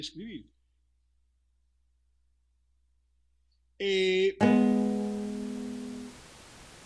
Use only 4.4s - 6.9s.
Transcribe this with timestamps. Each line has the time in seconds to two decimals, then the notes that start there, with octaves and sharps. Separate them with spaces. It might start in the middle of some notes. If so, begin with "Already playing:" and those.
4.41 G#3 B3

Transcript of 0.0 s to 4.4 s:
escribir. Eh,